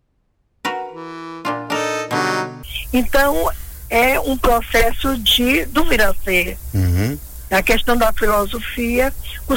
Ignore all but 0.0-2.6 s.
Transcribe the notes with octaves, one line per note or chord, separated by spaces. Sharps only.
F#4 A#4 B4
E3
A#2 D4 F4
D4 D#4 A4 A#4 D#5
B2 D3 F#3 G3 D#4